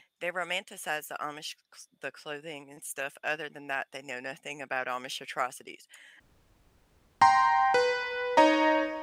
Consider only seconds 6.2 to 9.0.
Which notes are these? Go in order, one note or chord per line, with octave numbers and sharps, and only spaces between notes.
G5 A#5 C6
B4
D#4 C#5 D#5 A#5